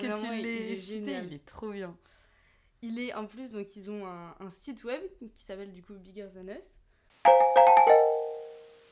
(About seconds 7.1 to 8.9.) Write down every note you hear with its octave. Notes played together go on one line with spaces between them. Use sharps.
C5 F5 G#5 A#5
G#5
C5 F5 G#5 A#5
G5 A5
G#5
A#4 D#5 F#5 G5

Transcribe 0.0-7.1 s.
tu l'aies cité, il est trop bien. Il est en plus, donc ils ont un, un site web qui s'appelle du coup Bigger Than Us